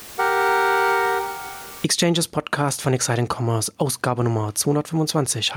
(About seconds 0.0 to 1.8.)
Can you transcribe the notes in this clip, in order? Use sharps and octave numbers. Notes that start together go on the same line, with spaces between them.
G4 A#4 F#5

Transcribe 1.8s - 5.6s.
Exchanges Podcast von Exciting Commerce, Ausgabe Nummer 225.